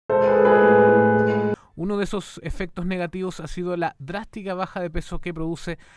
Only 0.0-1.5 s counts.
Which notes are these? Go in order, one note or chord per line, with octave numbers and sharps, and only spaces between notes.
G#3 A4 C5
G#4 B4
G#3
G#4 B4
A2
A2
G#3